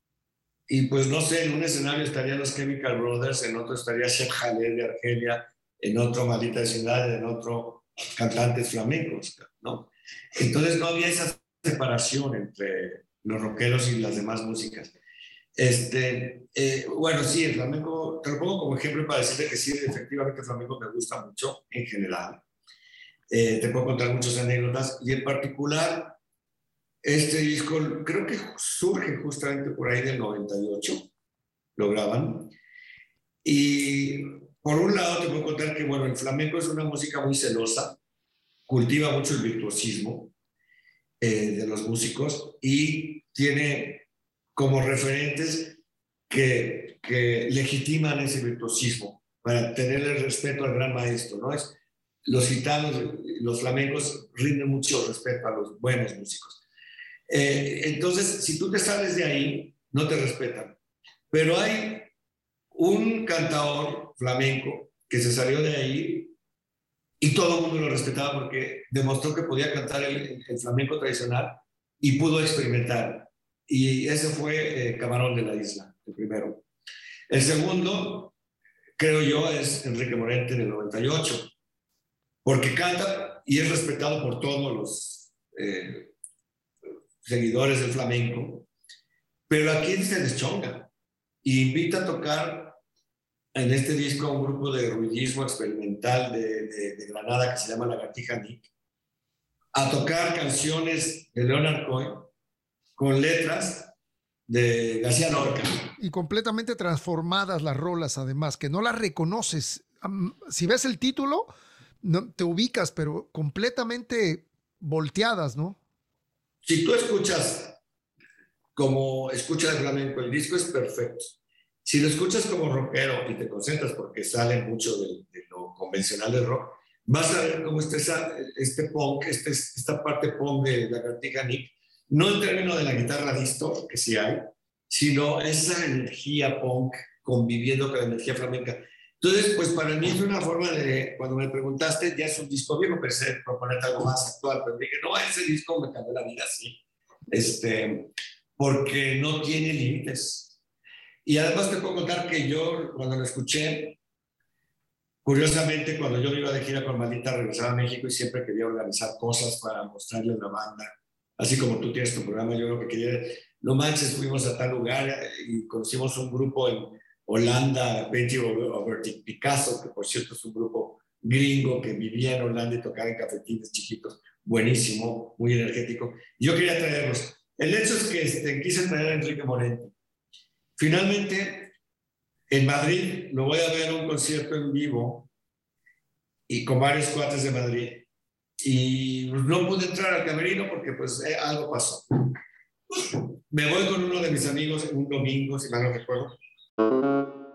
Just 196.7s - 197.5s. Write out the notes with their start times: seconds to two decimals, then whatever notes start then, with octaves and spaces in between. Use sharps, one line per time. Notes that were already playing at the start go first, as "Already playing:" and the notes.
196.78 A2
196.90 C3
197.02 C#3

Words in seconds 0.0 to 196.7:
Y pues no sé, en un escenario estarían los Chemical Brothers, en otro estaría Chef Jalel de Argelia, en otro Maldita Ciudad, en otro cantantes flamencos, ¿no? Entonces no había esa separación entre los rockeros y las demás músicas. Este, eh, bueno, sí, el flamenco, te lo pongo como ejemplo para decirte que sí, efectivamente el flamenco me gusta mucho en general. Eh, te puedo contar muchas anécdotas y en particular este disco creo que surge justamente por ahí del 98, lo graban. Y por un lado te puedo contar que, bueno, el flamenco es una música muy celosa, cultiva mucho el virtuosismo eh, de los músicos y tiene como referentes que, que legitiman ese virtuosismo para tenerle respeto al gran maestro, ¿no? Es, los gitanos, los flamencos rinden mucho respeto a los buenos músicos. Eh, entonces, si tú te sales de ahí, no te respetan. Pero hay un cantador flamenco que se salió de ahí y todo el mundo lo respetaba porque demostró que podía cantar el, el flamenco tradicional y pudo experimentar. Y ese fue eh, Camarón de la Isla, el primero. El segundo, creo yo, es Enrique Morente en el 98, porque canta y es respetado por todos los eh, seguidores del flamenco, pero aquí se deschonga y invita a tocar en este disco a un grupo de ruidismo experimental de, de, de Granada que se llama Lagartija Nick, a tocar canciones de Leonard Cohen con letras de García Lorca. Y completamente transformadas las rolas, además, que no las reconoces. Si ves el título, no, te ubicas, pero completamente volteadas, ¿no? Si tú escuchas como escucha el flamenco, el disco es perfecto. Si lo escuchas como rockero y te concentras porque sale mucho de, de lo convencional del rock, vas a ver cómo está esa, este punk, este, esta parte punk de la Lagartija Nick, no en términos de la guitarra distor, que sí hay, sino esa energía punk conviviendo con la energía flamenca. Entonces, pues para mí es una forma de, cuando me preguntaste, ya es un disco viejo, pensé proponerte algo más actual, pero dije, no, ese disco me cambió la vida, sí, este, porque no tiene límites. Y además te puedo contar que yo, cuando lo escuché, curiosamente, cuando yo iba de gira con Maldita, regresaba a México y siempre quería organizar cosas para mostrarle a la banda así como tú tienes tu programa, yo lo que quería, no manches, fuimos a tal lugar y conocimos un grupo en Holanda, Betty Overtic Picasso, que por cierto es un grupo gringo que vivía en Holanda y tocaba en cafetines chiquitos, buenísimo, muy energético. Yo quería traerlos. El hecho es que este, quise traer a Enrique Morente. Finalmente, en Madrid, lo voy a ver un concierto en vivo y con varios cuates de Madrid y no pude entrar al camerino porque pues eh, algo pasó. Me voy con uno de mis amigos un domingo, si mal no recuerdo,